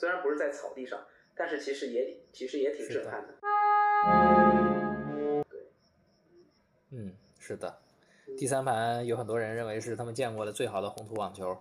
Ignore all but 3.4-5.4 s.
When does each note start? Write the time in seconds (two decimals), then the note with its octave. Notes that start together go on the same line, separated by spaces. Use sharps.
3.45 G#4
4.04 D2 F3 G#3
5.02 D3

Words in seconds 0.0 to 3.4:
虽然不是在草地上，但是其实也其实也挺震撼的。